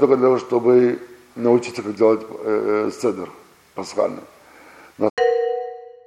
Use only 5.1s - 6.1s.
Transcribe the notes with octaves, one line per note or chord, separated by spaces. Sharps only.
A#4 B4 F#5